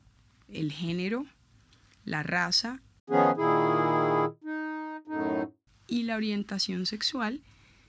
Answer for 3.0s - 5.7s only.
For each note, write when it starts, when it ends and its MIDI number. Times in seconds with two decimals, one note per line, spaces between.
3.10 3.31 51
3.10 3.31 53
3.10 3.31 59
3.10 3.31 61
3.10 3.31 68
3.37 4.25 46
3.37 4.25 51
3.37 4.25 64
3.37 4.25 68
4.44 4.97 63
5.08 5.42 42
5.08 5.42 45
5.08 5.42 63